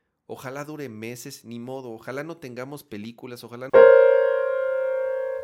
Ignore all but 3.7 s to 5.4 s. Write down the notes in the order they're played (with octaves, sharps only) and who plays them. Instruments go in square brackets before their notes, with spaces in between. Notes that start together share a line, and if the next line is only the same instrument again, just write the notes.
[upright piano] A#4 C5 C#5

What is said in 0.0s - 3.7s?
Ojalá dure meses, ni modo. Ojalá no tengamos películas, ojalá